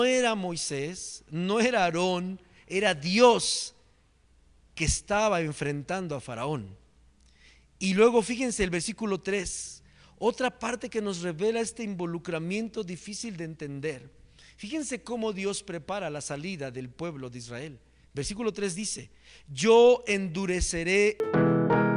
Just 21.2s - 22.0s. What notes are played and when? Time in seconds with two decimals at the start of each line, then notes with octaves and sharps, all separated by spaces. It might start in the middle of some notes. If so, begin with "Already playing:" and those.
Already playing: A4
21.34 C3 E3 G#3 B3
21.70 C3 E3 G#3 B3 A#4